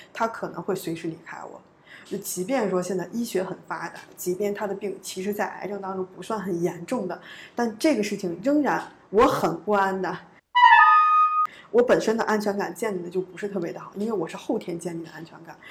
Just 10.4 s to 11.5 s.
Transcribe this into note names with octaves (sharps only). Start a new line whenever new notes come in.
B5
A#5
A5
D#6